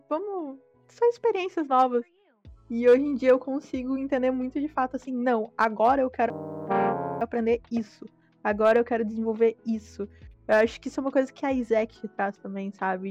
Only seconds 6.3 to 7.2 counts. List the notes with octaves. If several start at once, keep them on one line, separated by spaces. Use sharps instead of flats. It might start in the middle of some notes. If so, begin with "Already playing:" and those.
Already playing: G2 D#3
F2 C#3 F3 G3 A#3